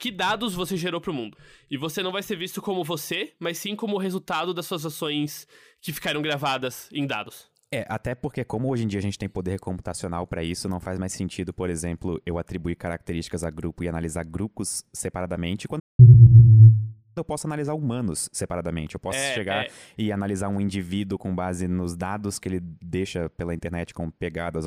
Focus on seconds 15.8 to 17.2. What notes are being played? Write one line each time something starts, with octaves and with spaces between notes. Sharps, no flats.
B2
A2
A2
A2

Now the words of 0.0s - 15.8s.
Que dados você gerou pro mundo. E você não vai ser visto como você, mas sim como o resultado das suas ações que ficaram gravadas em dados. É, até porque como hoje em dia a gente tem poder computacional pra isso, não faz mais sentido, por exemplo, eu atribuir características a grupo e analisar grupos separadamente, quando